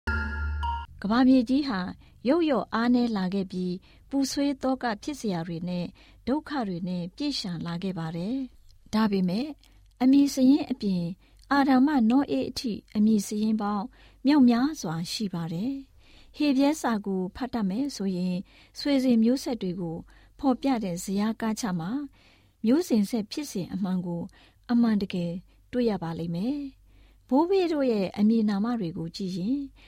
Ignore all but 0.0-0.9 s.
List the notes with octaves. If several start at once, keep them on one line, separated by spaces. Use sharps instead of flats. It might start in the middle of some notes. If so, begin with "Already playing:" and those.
D2 A5 F6 G#6
A#5